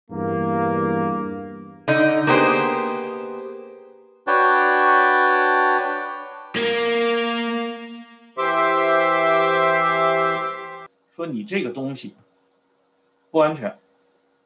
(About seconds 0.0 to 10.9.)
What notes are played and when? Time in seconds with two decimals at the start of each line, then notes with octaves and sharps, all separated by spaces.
0.11 E2 G2 A#3
1.88 D3 D#4
2.27 A#3 B3 G4 G#4 C5
4.27 D4 F#4 B4 C#5 G5 A5
6.56 A#3
8.38 E3 G4 C5 E5 C6 D6